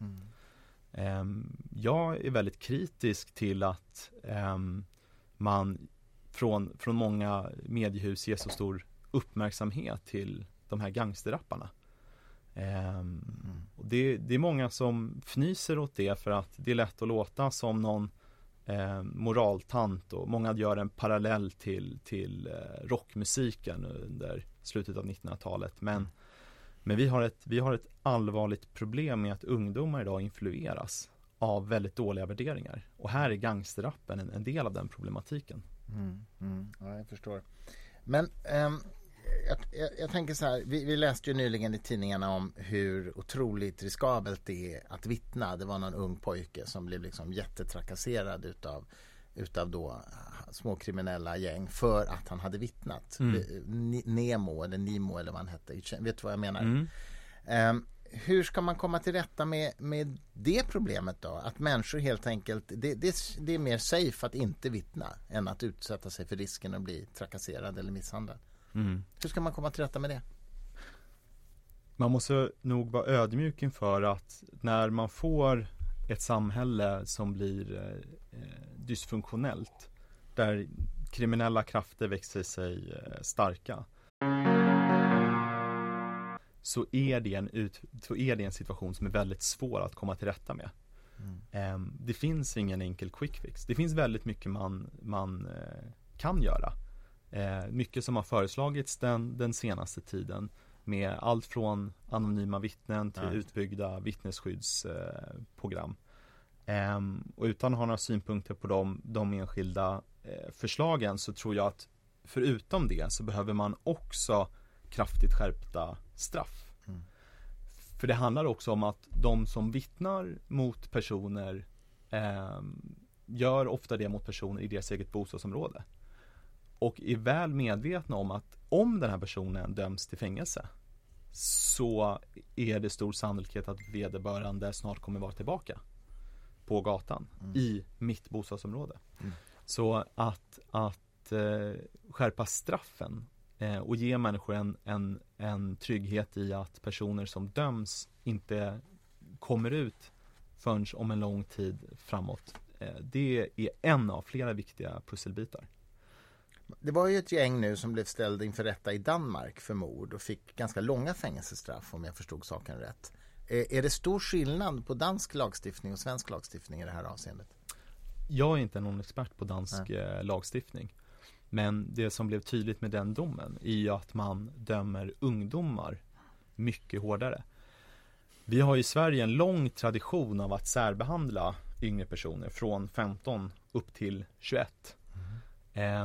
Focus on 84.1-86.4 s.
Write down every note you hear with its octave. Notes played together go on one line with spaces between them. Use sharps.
C#3
F#3 A#3
C#3
F#3 A#3
A#2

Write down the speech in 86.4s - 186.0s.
så är, det en ut, så är det en situation som är väldigt svår att komma till rätta med. Mm. Eh, det finns ingen enkel quick fix. Det finns väldigt mycket man, man kan göra. Mycket som har föreslagits den, den senaste tiden med allt från anonyma vittnen till Nej. utbyggda vittnesskyddsprogram. Um, och utan att ha några synpunkter på de, de enskilda eh, förslagen så tror jag att förutom det så behöver man också kraftigt skärpta straff. Mm. För det handlar också om att de som vittnar mot personer eh, gör ofta det mot personer i deras eget bostadsområde. Och är väl medvetna om att om den här personen döms till fängelse så är det stor sannolikhet att vederbörande snart kommer vara tillbaka på gatan mm. i mitt bostadsområde. Mm. Så att, att eh, skärpa straffen eh, och ge människor en, en, en trygghet i att personer som döms inte kommer ut förrän om en lång tid framåt. Eh, det är en av flera viktiga pusselbitar. Det var ju ett gäng nu som blev ställda inför rätta i Danmark för mord och fick ganska långa fängelsestraff om jag förstod saken rätt. Eh, är det stor skillnad på dansk lagstiftning och svensk lagstiftning i det här avseendet? Jag är inte någon expert på dansk Nej. Eh, lagstiftning. Men det som blev tydligt med den domen är ju att man dömer ungdomar mycket hårdare. Vi har i Sverige en lång tradition av att särbehandla yngre personer från 15 upp till 21. Mm.